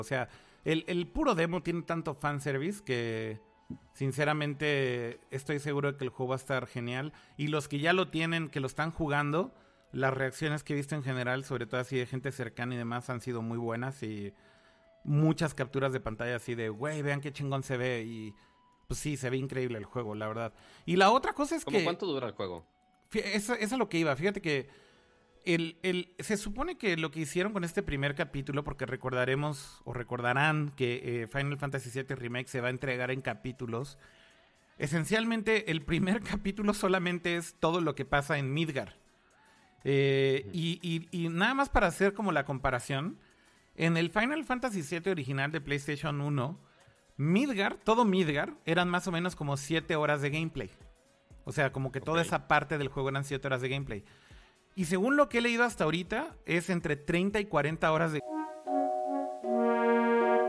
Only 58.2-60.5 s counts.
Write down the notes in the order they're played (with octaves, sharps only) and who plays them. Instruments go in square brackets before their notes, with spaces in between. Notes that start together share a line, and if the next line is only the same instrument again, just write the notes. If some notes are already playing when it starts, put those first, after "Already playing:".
Already playing: [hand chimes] F#4 D#5 F#5
[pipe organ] D#4
[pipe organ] C#4 [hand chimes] F#4 D#5 F#5
[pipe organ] C#4
[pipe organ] A#3 [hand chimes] F#4 D#5 F#5
[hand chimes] F#4 D#5 F#5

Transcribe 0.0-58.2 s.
O sea, el, el puro demo tiene tanto fanservice que Sinceramente, estoy seguro de que el juego va a estar genial. Y los que ya lo tienen, que lo están jugando, las reacciones que he visto en general, sobre todo así de gente cercana y demás, han sido muy buenas. Y muchas capturas de pantalla así de, güey, vean qué chingón se ve. Y pues sí, se ve increíble el juego, la verdad. Y la otra cosa es que. ¿Cuánto dura el juego? Eso, eso es lo que iba. Fíjate que el, el, se supone que lo que hicieron con este primer capítulo, porque recordaremos o recordarán que eh, Final Fantasy VII Remake se va a entregar en capítulos. Esencialmente, el primer capítulo solamente es todo lo que pasa en Midgar. Eh, y, y, nada más para hacer como la comparación, en el Final Fantasy VII original de PlayStation 1, Midgar, todo Midgar, eran más o menos como 7 horas de gameplay. O sea, como que toda esa parte del juego eran 7 horas de gameplay. Y según lo que he leído hasta ahorita, es entre 30 y 40 horas de